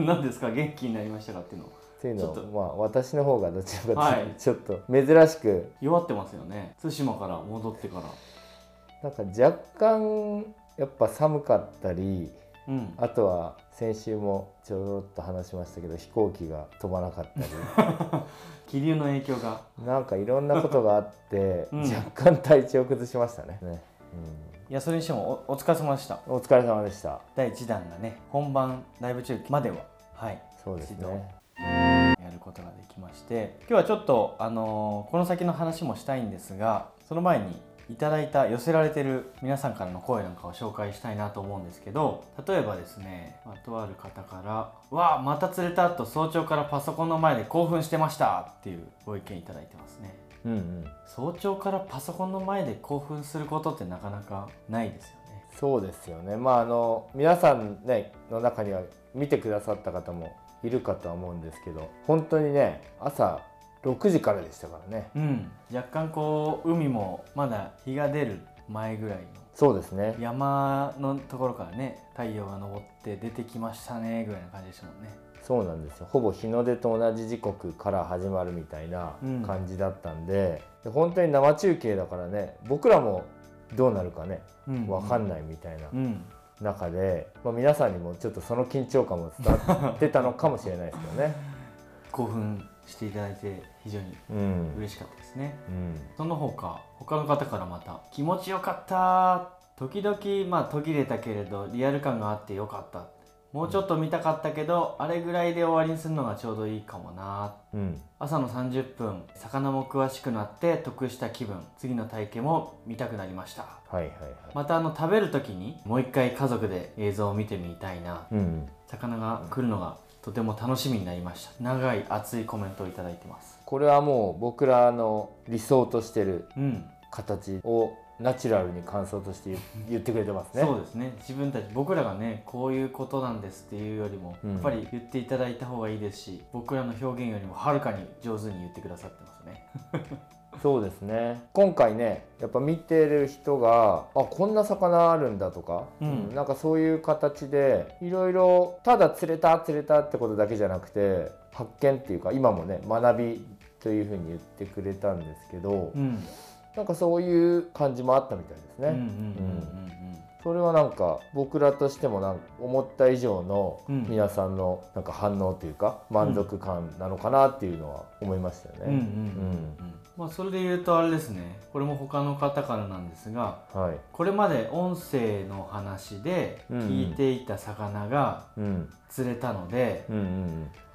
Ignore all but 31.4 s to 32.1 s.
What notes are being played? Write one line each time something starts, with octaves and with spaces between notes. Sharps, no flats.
F2 C3 F3 A#3 A#5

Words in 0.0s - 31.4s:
何ですか？元気になりましたかっていうのっていうのちょっとまあ私の方がどちらかというはい。とちょっと珍しく、弱ってますよね。対馬から戻ってから。なんか若干やっぱ寒かったりうん。あとは先週もちょろっと話しましたけど飛行機が飛ばなかった気流の影響が。りなんかいろんなことがあって、うん。若干体調崩しましたね。ね、いやそれにしてもおお疲れ様でした。うん、お疲れ様でした。第1弾がね本番ライブ中までは。はいそうですね。